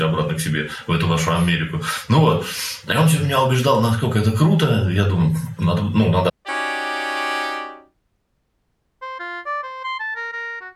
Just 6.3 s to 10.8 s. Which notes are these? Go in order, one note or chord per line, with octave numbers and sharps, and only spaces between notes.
C#4 D#4 F#4 G4 D5
C5
F4
D5
C5
C6
A5
A#4
A#4
F#4